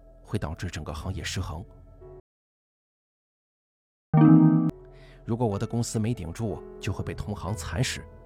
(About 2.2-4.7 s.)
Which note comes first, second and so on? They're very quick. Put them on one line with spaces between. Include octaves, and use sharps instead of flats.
D#3 A#3 D#4 C4 E3